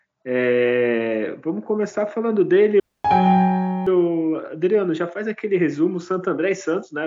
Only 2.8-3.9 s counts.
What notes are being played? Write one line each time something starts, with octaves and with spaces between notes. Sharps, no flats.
G#5
F#3 G5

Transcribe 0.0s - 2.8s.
É... Vamos começar falando dele.